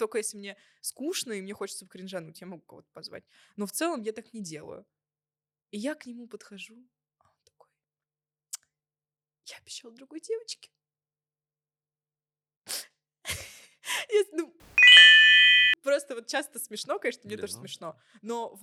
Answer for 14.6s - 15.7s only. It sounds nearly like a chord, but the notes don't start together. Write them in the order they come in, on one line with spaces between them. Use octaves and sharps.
D#7 B6 F#7 G7 A6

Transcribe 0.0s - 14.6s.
только если мне скучно и мне хочется кринжануть, я могу кого-то позвать. Но в целом я так не делаю. И я к нему подхожу, а он такой, Я обещал другой девочке. Ну,